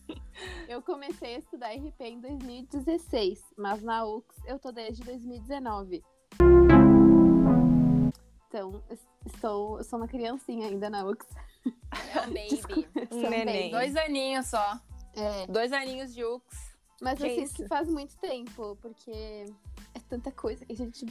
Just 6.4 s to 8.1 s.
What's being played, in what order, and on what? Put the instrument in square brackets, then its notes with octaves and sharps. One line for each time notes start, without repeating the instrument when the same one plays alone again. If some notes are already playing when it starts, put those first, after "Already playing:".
Already playing: [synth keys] C2 C3 E3 F4
C#3 F3 G#3 C4 E4
C#3 E3 G#3 B3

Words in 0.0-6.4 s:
Eu comecei a estudar RP em 2016, mas na UX eu tô desde 2019.